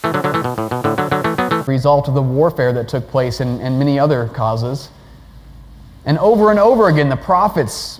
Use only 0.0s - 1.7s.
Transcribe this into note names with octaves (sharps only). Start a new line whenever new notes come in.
E3 A3
D3 F#3
D3 F#3
E3 A3
B2
A2
B2
A2 D3
D3 F#3
D3 F#3
E3 A3
F#3 B3
E3 A3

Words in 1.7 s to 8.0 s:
result of the warfare that took place and, and many other causes. And over and over again, the prophets